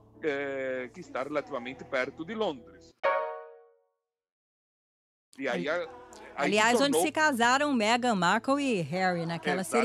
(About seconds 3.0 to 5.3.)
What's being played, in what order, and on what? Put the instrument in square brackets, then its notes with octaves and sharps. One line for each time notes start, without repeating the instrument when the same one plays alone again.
[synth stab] A#4 C#5 D#5 F#5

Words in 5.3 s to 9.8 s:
E aí, aí Aliás, tornou... onde se casaram Meghan Markle e Harry, naquela Exatamente.